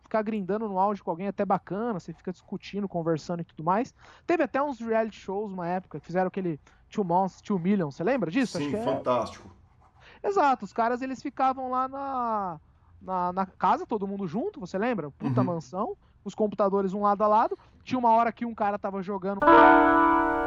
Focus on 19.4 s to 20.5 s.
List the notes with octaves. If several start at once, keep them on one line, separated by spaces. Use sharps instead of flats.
D4
E4
A#4
D4
F#5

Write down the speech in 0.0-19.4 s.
ficar grindando no áudio com alguém é até bacana, você fica discutindo, conversando e tudo mais. Teve até uns reality shows uma época que fizeram aquele Two Months, Two Million, você lembra disso? Sim, é... fantástico. Exato, os caras eles ficavam lá na, na, na, casa, todo mundo junto, você lembra? Puta uhum. mansão, os computadores um lado a lado. Tinha uma hora que um cara tava jogando